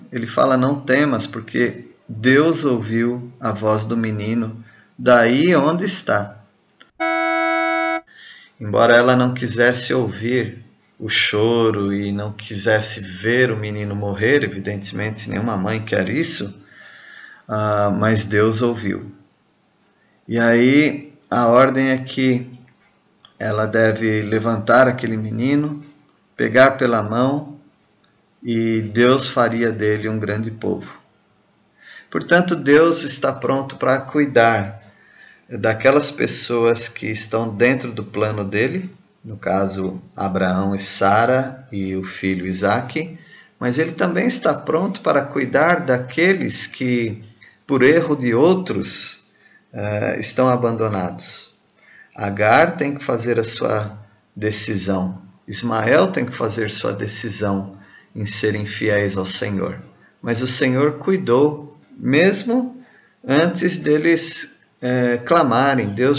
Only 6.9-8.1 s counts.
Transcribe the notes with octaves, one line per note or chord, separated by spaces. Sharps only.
E4 F#5